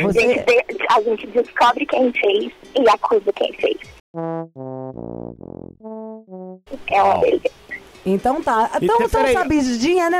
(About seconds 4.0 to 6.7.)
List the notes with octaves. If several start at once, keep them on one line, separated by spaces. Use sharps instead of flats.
E3
C3
A#1
F1
A3
F#3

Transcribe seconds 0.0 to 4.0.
A você- a gente descobre quem fez e acusa quem fez.